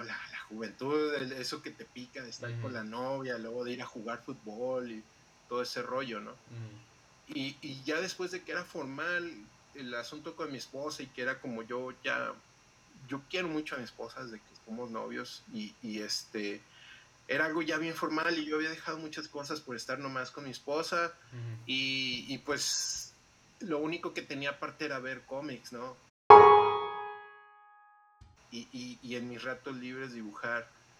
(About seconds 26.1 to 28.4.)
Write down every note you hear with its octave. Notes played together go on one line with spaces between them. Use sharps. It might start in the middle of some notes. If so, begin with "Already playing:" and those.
G#4 G#5 A#5 B5 C#6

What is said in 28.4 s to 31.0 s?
Y, y, y, en mis ratos libres dibujar.